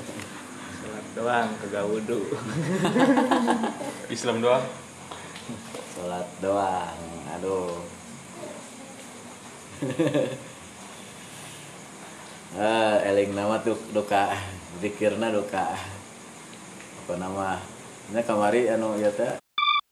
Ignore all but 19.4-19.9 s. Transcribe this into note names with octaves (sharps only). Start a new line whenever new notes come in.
D6